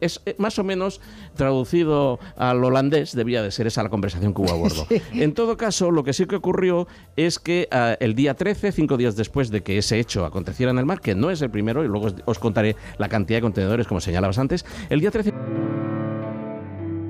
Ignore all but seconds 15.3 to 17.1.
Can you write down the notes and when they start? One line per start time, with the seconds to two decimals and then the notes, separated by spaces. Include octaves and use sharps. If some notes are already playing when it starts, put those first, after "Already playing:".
Already playing: A2 C3
15.46 E3
15.55 D3
16.22 A3
16.55 G2
16.79 E3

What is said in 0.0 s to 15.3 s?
Es eh, más o menos traducido al holandés, debía de ser esa la conversación que hubo a bordo. En todo caso, lo que sí que ocurrió es que ah, el día 13, cinco días después de que ese hecho aconteciera en el mar, que no es el primero, y luego os, os contaré la cantidad de contenedores, como señalabas antes, el día 13